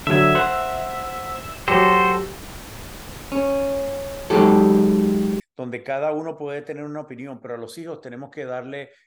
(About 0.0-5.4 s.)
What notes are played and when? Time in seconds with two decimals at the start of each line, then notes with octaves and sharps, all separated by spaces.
0.07 D3 F#3 E5 G#6
0.35 C5 F#5 E6
1.68 F#3 F#4 G4 A4 C5
3.32 C#4
4.30 F#3 G#3 D#4 G4 A4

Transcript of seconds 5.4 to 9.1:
donde cada uno puede tener una opinión, pero a los hijos tenemos que darle